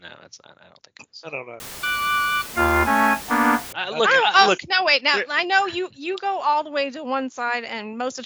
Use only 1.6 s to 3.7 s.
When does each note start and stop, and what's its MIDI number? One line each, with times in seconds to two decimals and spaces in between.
1.83 2.41 86
1.83 2.41 90
2.56 2.83 39
2.56 2.83 65
2.56 2.83 77
2.86 3.13 57
2.86 3.13 61
2.86 3.13 80
3.29 3.55 58
3.29 3.55 59
3.29 3.55 62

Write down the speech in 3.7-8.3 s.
Uh, look, Oh, oh, look, no, wait. Now I know you you go all the way to one side, and most of